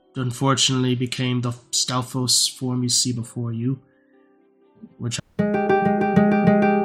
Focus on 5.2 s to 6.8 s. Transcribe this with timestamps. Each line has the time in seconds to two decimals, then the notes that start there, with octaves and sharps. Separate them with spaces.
5.39 G#3
5.54 G4
5.69 G4
5.85 G#3
6.01 G4
6.16 G#3
6.31 G4
6.47 G#3
6.62 G4